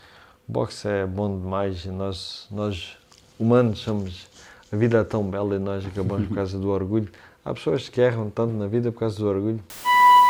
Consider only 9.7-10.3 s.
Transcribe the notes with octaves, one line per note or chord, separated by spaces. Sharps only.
B5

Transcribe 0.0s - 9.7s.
O boxe é bom demais e nós, nós humanos somos. A vida é tão bela e nós acabamos por causa do orgulho. Há pessoas que erram tanto na vida por causa do orgulho.